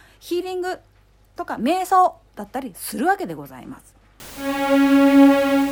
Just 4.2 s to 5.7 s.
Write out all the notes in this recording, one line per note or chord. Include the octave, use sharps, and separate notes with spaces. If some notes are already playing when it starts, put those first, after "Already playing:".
C#4